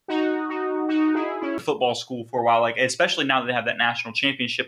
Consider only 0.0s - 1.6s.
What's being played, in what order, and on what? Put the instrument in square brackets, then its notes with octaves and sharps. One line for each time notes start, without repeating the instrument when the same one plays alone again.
[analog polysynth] D#4 F#4
D#4 F#4
D#4 F#4
E4 G#4
C#4 E4